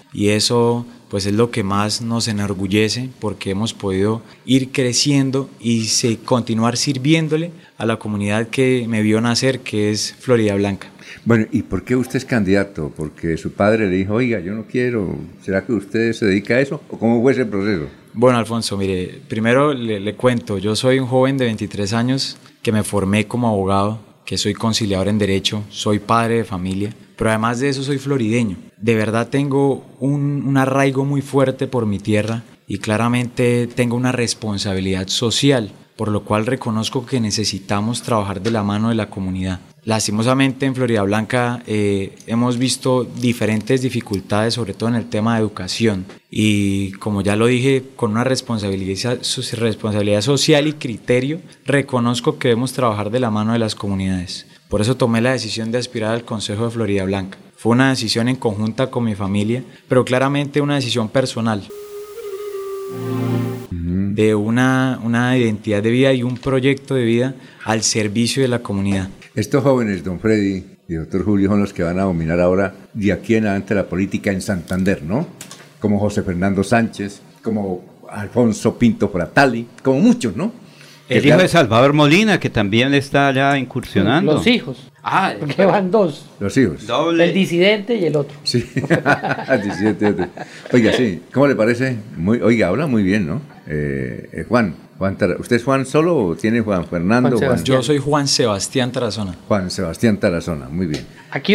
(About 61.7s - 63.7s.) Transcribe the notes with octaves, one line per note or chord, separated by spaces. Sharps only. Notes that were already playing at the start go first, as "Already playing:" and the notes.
Already playing: G#4
A#4
G#4
G4
G#4
G4
A#2 F3 C4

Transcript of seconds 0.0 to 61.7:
Y eso pues es lo que más nos enorgullece porque hemos podido ir creciendo y continuar sirviéndole a la comunidad que me vio nacer, que es Florida Blanca. Bueno, ¿y por qué usted es candidato? Porque su padre le dijo, oiga, yo no quiero. ¿Será que usted se dedica a eso? ¿O cómo fue ese proceso? Bueno, Alfonso, mire, primero le, le cuento, yo soy un joven de 23 años que me formé como abogado, que soy conciliador en derecho, soy padre de familia, pero además de eso soy florideño. De verdad tengo un, un arraigo muy fuerte por mi tierra y claramente tengo una responsabilidad social, por lo cual reconozco que necesitamos trabajar de la mano de la comunidad. Lastimosamente en Florida Blanca eh, hemos visto diferentes dificultades, sobre todo en el tema de educación. Y como ya lo dije, con una responsabilidad, responsabilidad social y criterio, reconozco que debemos trabajar de la mano de las comunidades. Por eso tomé la decisión de aspirar al Consejo de Florida Blanca. Fue una decisión en conjunta con mi familia, pero claramente una decisión personal,